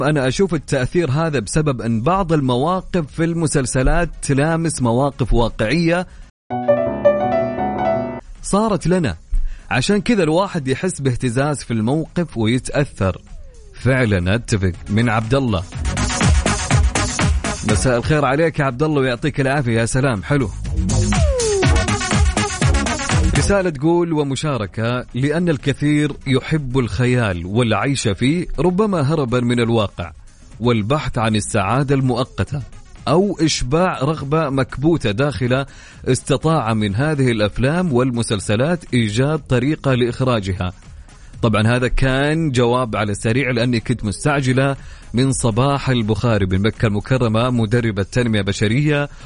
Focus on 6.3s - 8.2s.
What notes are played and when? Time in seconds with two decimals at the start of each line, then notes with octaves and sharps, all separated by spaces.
6.50 B2 F#5
6.68 B2 D5
6.77 E5
6.86 C#2
7.04 C#2 D5
7.20 B2 F#5
7.32 E5
7.40 B2
7.57 C#2 F#5
7.75 C#2 F#5
7.85 E5
7.94 B2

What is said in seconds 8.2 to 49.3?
صارت لنا. عشان كذا الواحد يحس باهتزاز في الموقف ويتأثر. فعلا أتفق من عبد الله مساء الخير عليك يا عبد الله ويعطيك العافية. يا سلام. حلو. رسالة تقول ومشاركة لأن الكثير يحب الخيال والعيش فيه ربما هربا من الواقع والبحث عن السعادة المؤقتة أو إشباع رغبة مكبوتة داخلة استطاع من هذه الأفلام والمسلسلات إيجاد طريقة لإخراجها طبعا هذا كان جواب على السريع لأني كنت مستعجلة من صباح البخاري من مكة المكرمة مدربه تنميه بشريه